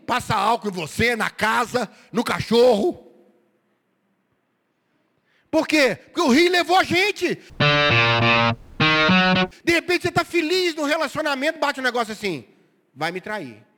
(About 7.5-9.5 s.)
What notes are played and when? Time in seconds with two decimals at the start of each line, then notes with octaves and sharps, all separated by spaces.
7.61 D3
7.91 A#2
8.22 A#2
8.81 D#3
9.10 F#3
9.36 F#3